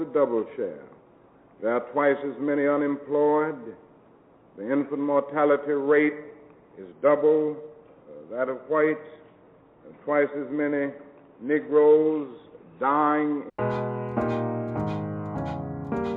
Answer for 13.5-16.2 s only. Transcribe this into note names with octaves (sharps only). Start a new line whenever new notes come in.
B2 G#3 B3
A#2 A#3 D#4 G4
G#2 D#3 G#3
E2 C#3 G#3 C#4
G3 A#3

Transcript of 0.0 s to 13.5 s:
a double share. There are twice as many unemployed. The infant mortality rate is double uh, that of whites twice as many Negroes dying